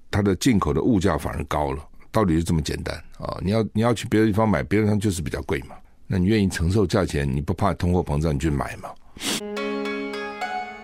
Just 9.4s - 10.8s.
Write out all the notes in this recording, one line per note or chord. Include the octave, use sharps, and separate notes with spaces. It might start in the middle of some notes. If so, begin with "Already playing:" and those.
Already playing: G#3
C#4
C#4
G#4
A3 F#5